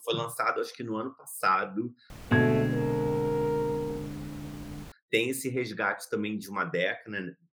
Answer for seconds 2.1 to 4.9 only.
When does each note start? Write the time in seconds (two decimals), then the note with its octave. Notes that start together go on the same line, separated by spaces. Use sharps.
2.31 B2 D3 G#3 A3 C4 G#6
2.74 A#4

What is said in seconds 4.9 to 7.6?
Tem esse resgate também de uma década,